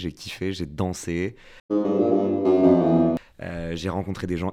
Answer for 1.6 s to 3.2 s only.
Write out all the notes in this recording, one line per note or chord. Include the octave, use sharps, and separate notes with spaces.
G#2
G2
A#2
G2
F#2
F2
E2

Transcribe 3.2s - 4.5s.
Euh, j'ai rencontré des gens